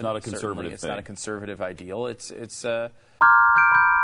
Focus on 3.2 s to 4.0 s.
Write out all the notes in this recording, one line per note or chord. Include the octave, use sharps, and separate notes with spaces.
A#5 C6 D6 F6 G6 G#6
F6 G6 D7
B5 G6